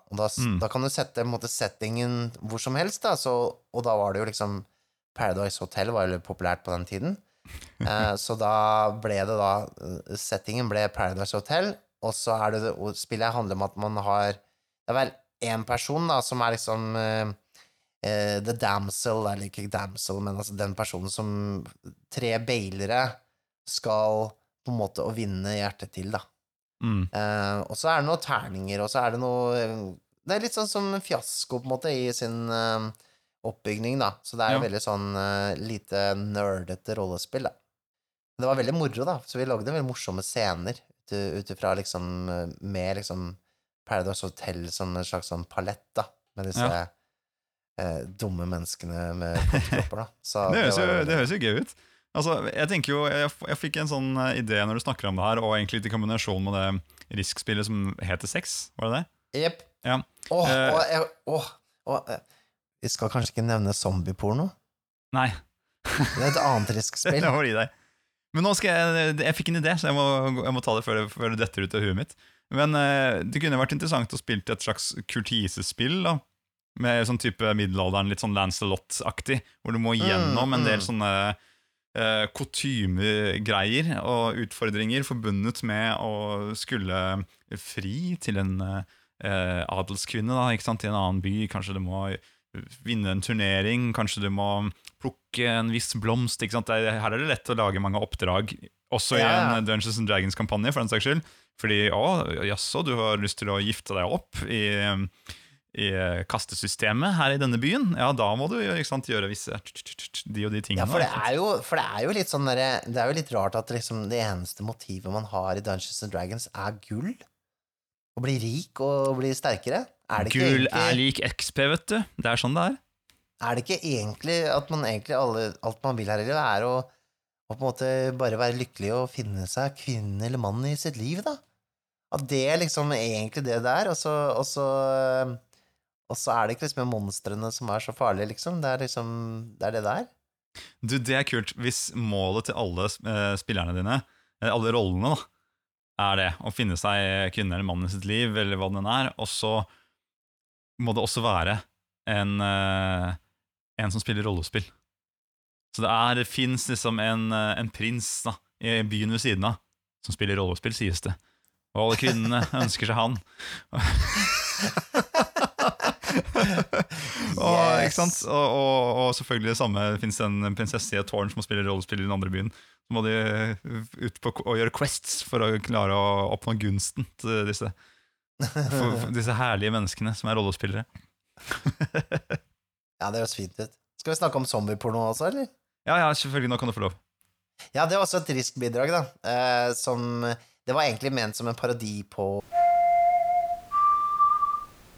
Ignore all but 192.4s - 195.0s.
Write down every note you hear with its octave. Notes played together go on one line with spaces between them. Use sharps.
F5
D6